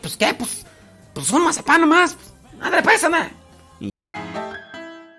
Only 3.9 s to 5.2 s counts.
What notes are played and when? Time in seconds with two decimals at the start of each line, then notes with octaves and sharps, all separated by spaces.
4.14 F2 G#2 E4 G#5 C7
4.34 A3 G4 D#5 E5 A5
4.51 G6 G#6
4.74 E4